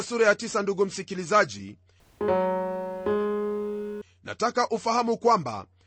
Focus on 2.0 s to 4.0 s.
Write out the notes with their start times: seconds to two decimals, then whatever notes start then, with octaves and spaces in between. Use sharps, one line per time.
2.21 G#3
2.28 F#3
3.06 G#3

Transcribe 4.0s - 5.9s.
nataka ufahamu kwamba